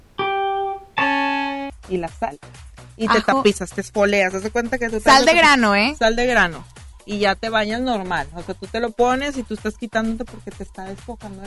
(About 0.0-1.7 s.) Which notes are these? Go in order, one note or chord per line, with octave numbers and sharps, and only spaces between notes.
G4
C#4 C#5 A5